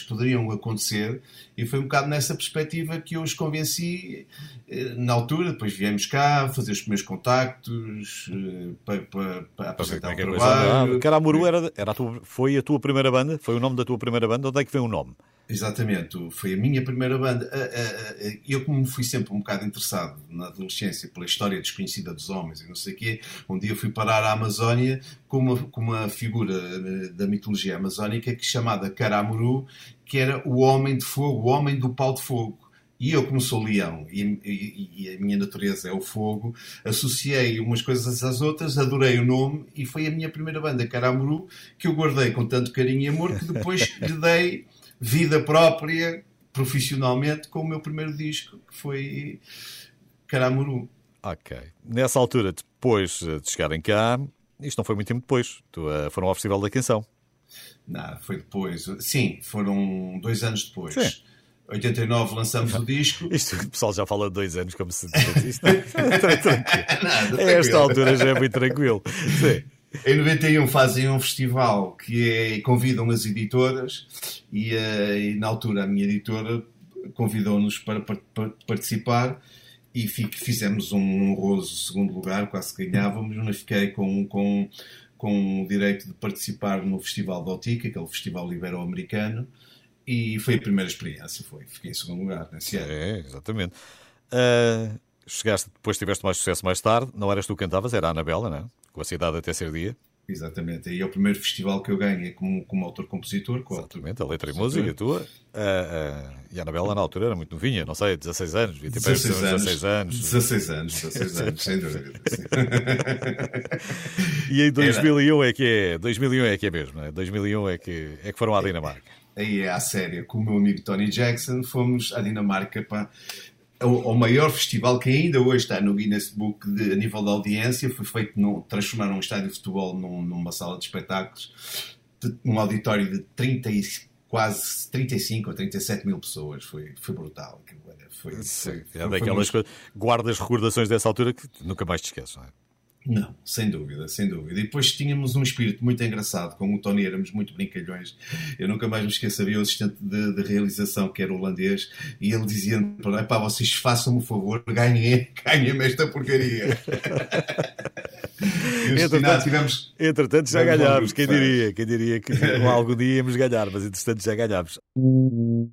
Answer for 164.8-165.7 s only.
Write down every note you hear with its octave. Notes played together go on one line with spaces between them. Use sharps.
C3
A#2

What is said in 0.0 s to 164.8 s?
poderiam acontecer e foi um bocado nessa perspectiva que eu os convenci eh, na altura, depois viemos cá fazer os primeiros contactos eh, para, para, para apresentar é o trabalho. Caramuru era, era a tua, foi a tua primeira banda? Foi o nome da tua primeira banda? Onde é que vem o nome? Exatamente, foi a minha primeira banda. Eu, como fui sempre um bocado interessado na adolescência pela história desconhecida dos homens e não sei o quê, um dia fui parar à Amazónia com uma, com uma figura eh, da mitologia amazónica que chamada Karamuru, que era o homem de fogo, o homem do pau de fogo. E eu, como sou leão e, e, e, a minha natureza é o fogo, associei umas coisas às outras, adorei o nome e foi a minha primeira banda, Karamuru, que eu guardei com tanto carinho e amor que depois lhe dei vida própria, profissionalmente, com o meu primeiro disco, que foi Caramuru. Ok. Nessa altura, depois de chegarem cá, isto não foi muito tempo depois, tu, uh, foram ao Festival da Canção. Não, foi depois. Sim, foram dois anos depois. Sim. 89 lançamos o disco. Isto o pessoal já fala de dois anos, como se diz. Isto é, é a esta altura já é muito tranquilo. Sim. Em 91 fazem um festival que é, convidam as editoras e, uh, e na altura a minha editora convidou-nos para, para, para, participar e fizemos um honroso segundo lugar, quase ganhávamos, mas fiquei com, com, com o direito de participar no Festival da Otica, aquele festival ibero-americano, e foi a primeira experiência, foi. Fiquei em segundo lugar nesse ano. É, exatamente. Uh, chegaste, depois tiveste mais sucesso mais tarde, não eras tu que cantavas, era a Anabela, não é? Com a cidade até ser dia. Exatamente, e é o primeiro festival que eu ganho é como, como autor-compositor. Exatamente, a letra e música tua. Uh, uh, e a Anabela na altura era muito novinha, não sei, 16 anos, 20 16 anos, 16 anos. 16 anos, 16 anos, sem dúvida. e em 2001 era... é que é, 2001 é que é mesmo, é? 2001 é que, é que foram à Dinamarca. Aí é a série, com o meu amigo Tony Jackson, fomos à Dinamarca para o, maior festival que ainda hoje está no Guinness Book de, a nível de audiência. Foi feito, no, transformaram um estádio de futebol num, numa sala de espetáculos, de, um auditório de 30 e, quase 35 ou 37 mil pessoas. Foi, foi brutal. Foi, foi, foi, é daquelas coisas. Guardas recordações dessa altura que nunca mais te esqueces, não é? Não, sem dúvida, sem dúvida. E depois tínhamos um espírito muito engraçado, com o Tony éramos muito brincalhões. Eu nunca mais me esqueço, havia o assistente de, de realização, que era holandês, e ele dizia para pá, vocês façam-me o favor, ganhem, ganhem-me esta porcaria. entretanto, tivemos, entretanto, já ganhámos, quem diria, quem diria que algum dia íamos ganhar, mas entretanto já ganhámos.